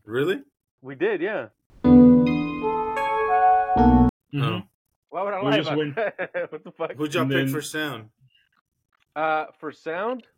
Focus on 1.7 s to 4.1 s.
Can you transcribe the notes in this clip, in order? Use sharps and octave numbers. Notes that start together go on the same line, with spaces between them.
E2 D3 B3
C6 D#6
A4
C#5 G#5
F#5
B1 A#3 F#4 A4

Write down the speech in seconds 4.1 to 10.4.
No. Why would I lie just about went- what the fuck? Who'd y'all And pick then- for sound? Uh, for sound,